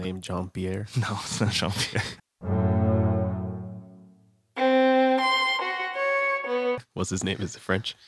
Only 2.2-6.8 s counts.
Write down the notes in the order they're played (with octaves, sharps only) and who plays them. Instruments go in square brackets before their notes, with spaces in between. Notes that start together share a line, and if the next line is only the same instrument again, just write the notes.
[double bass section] F#2 A2
[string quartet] C4
C6
F#4
C#5
B3